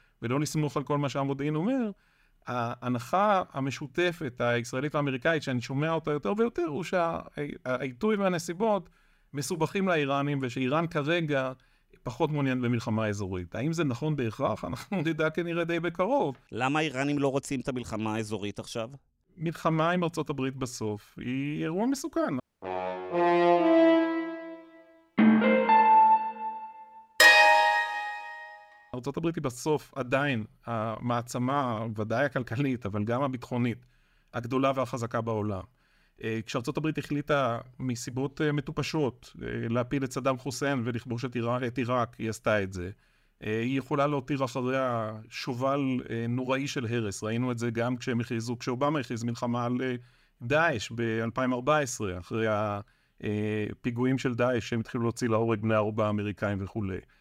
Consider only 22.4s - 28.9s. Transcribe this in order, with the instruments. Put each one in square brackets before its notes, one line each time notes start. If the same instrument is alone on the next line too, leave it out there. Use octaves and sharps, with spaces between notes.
[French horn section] F#2
F3
E4
[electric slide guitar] A3 D#4
A#4 C5
A5
[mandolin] D#5 G#5 A#5